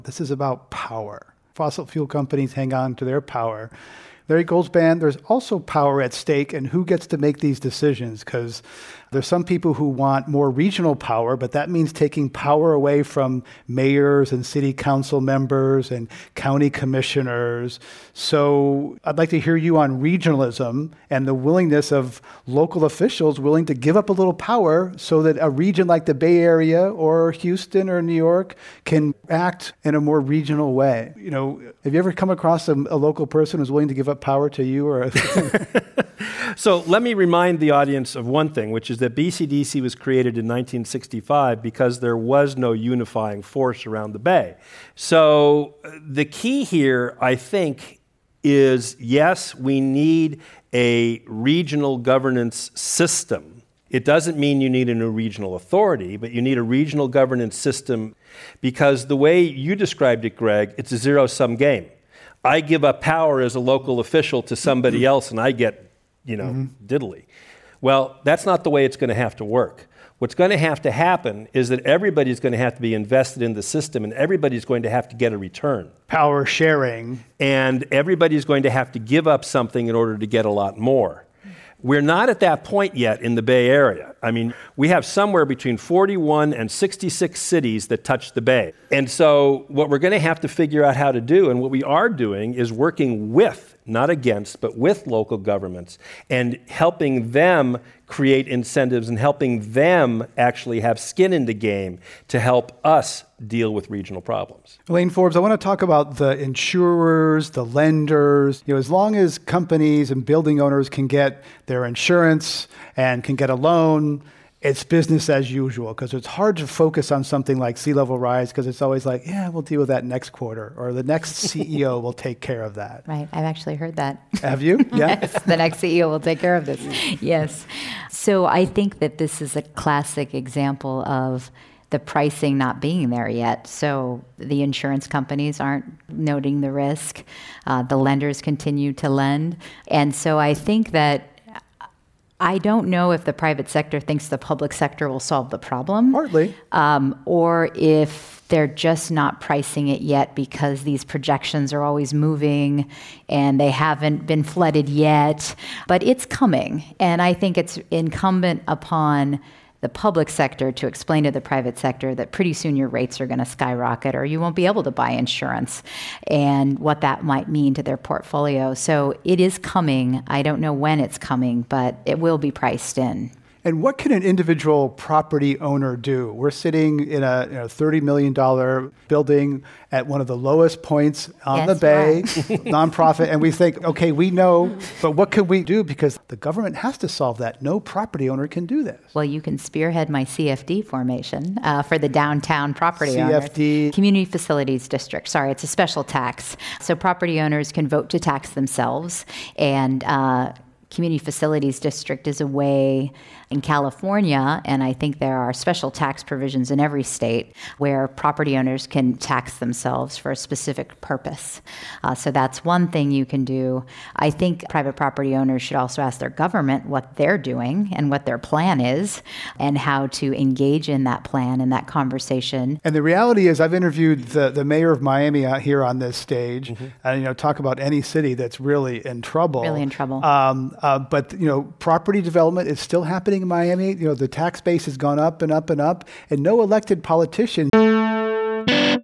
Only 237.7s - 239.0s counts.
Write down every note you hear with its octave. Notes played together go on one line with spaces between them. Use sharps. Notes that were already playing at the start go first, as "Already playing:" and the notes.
A3
B3 D4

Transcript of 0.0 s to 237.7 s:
This is about power. Fossil fuel companies hang on to their power. Larry Goldzband, there's also power at stake and who gets to make these decisions because there's some people who want more regional power, but that means taking power away from mayors and city council members and county commissioners. So I'd like to hear you on regionalism and the willingness of local officials willing to give up a little power so that a region like the Bay Area or Houston or New York can act in a more regional way. You know, have you ever come across a, a local person who's willing to give up power to you? Or so let me remind the audience of one thing, which is that BCDC was created in 1965 because there was no unifying force around the Bay. So uh, the key here, I think, is yes, we need a regional governance system. It doesn't mean you need a new regional authority, but you need a regional governance system because the way you described it, Greg, it's a zero sum game. I give up power as a local official to somebody else and I get, you know, mm-hmm. diddly. Well, that's not the way it's going to have to work. What's going to have to happen is that everybody's going to have to be invested in the system and everybody's going to have to get a return. Power sharing. And everybody's going to have to give up something in order to get a lot more. We're not at that point yet in the Bay Area. I mean, we have somewhere between 41 and 66 cities that touch the Bay. And so, what we're going to have to figure out how to do, and what we are doing, is working with, not against, but with local governments and helping them create incentives and helping them actually have skin in the game to help us deal with regional problems. Elaine Forbes, I want to talk about the insurers, the lenders. You know, as long as companies and building owners can get their insurance and can get a loan, it's business as usual because it's hard to focus on something like sea level rise because it's always like, yeah, we'll deal with that next quarter or the next CEO will take care of that. Right. I've actually heard that. Have you? Yeah. yes, the next CEO will take care of this. yes. So I think that this is a classic example of the pricing not being there yet. So the insurance companies aren't noting the risk. Uh, the lenders continue to lend. And so I think that I don't know if the private sector thinks the public sector will solve the problem. Partly. Um, or if they're just not pricing it yet because these projections are always moving and they haven't been flooded yet. But it's coming. And I think it's incumbent upon the public sector to explain to the private sector that pretty soon your rates are going to skyrocket or you won't be able to buy insurance and what that might mean to their portfolio. So it is coming. I don't know when it's coming, but it will be priced in. And what can an individual property owner do? We're sitting in a you know, $30 million building at one of the lowest points on the bay, nonprofit, and we think, okay, we know, but what can we do? Because the government has to solve that. No property owner can do this. Well, you can spearhead my CFD formation uh, for the downtown property CFD. Owners. Community Facilities District. Sorry, it's a special tax. So property owners can vote to tax themselves and uh, Community Facilities District is a way in California, and I think there are special tax provisions in every state where property owners can tax themselves for a specific purpose. Uh, so that's one thing you can do. I think private property owners should also ask their government what they're doing and what their plan is and how to engage in that plan and that conversation. And the reality is, I've interviewed the, the mayor of Miami out here on this stage, mm-hmm. and you know, talk about any city that's really in trouble. Really in trouble. Um, uh, but you know, property development is still happening in Miami. You know, the tax base has gone up and up and up, and no elected politician